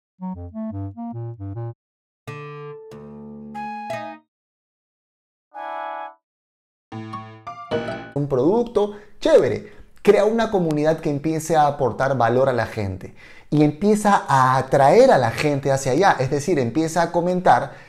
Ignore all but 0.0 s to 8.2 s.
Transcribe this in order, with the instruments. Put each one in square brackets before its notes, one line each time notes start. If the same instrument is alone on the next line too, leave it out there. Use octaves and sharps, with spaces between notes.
[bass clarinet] F#3
F2
A3
G2
A#3
A#2
G2
A#2
[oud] D3
D2
[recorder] G#5
[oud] D#4 E5
[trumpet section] D4 E4 F#5 [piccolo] G#5
[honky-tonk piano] A2
[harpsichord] C#6
[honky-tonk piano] F5 D6
[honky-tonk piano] A1 A#2 F#6 [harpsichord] D#3 E3
[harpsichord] E5 G5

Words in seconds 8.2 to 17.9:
un producto. Chévere. Crea una comunidad que empiece a aportar valor a la gente y empieza a atraer a la gente hacia allá. Es decir, empieza a comentar